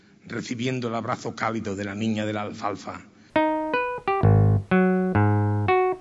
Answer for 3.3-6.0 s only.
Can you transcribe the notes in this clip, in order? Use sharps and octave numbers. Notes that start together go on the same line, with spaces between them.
D#4
B4
G4
G#1
F#3
G#2
F#4